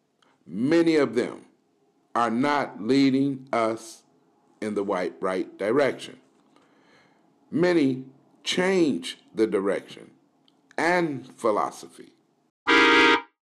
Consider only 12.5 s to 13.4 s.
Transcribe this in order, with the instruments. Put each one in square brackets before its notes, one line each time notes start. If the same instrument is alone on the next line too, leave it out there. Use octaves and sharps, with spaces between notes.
[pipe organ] C#4 D#4 E4 G4 G#4 A#4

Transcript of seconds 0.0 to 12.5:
many of them, are not leading us in the right, right direction. Many change the direction and philosophy